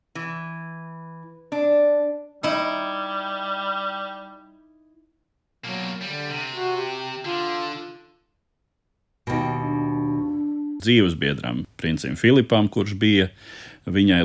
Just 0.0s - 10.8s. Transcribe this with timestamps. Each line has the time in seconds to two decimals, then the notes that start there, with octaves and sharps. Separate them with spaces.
0.15 E3
1.52 D4
2.43 G3 D#4 E4
5.65 B2 F#3 A#3
6.02 D3 G3
6.31 C3
6.54 F#4
6.77 G4
7.25 D3 F4
9.27 D#2 B2
9.61 D4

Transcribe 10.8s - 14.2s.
dzīvesbiedram, princim Filipam, kurš bija viņai